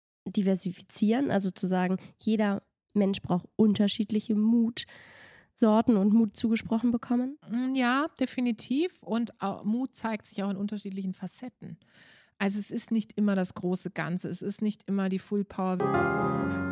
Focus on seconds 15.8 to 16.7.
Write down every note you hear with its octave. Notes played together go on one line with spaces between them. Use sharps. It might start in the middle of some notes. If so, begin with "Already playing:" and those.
Already playing: C#3 F3 G#3 G4 G#4
E2 F4
C#3 F3 G#3
F#2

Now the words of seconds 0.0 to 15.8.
diversifizieren. Also zu sagen, jeder Mensch braucht unterschiedliche Mutsorten und Mut zugesprochen bekommen? Mm, ja, definitiv. Und Mut zeigt sich auch in unterschiedlichen Facetten. Also es ist nicht immer das große Ganze, es ist nicht immer die Full Power